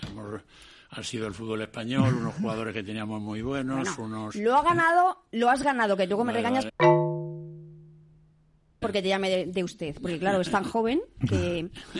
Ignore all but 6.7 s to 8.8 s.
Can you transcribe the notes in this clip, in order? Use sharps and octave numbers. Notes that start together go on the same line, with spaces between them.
D#3 F4 D#5 A5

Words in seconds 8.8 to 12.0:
porque te llame de, de usted, porque claro, es tan joven que